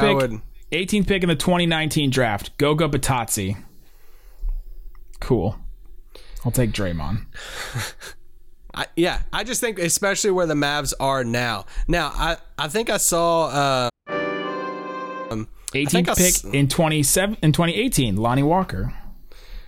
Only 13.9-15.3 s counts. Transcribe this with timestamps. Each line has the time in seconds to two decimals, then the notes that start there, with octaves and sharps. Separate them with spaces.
14.09 D#3 F#3 B3 D4 G4 D5
14.47 C5
14.85 C5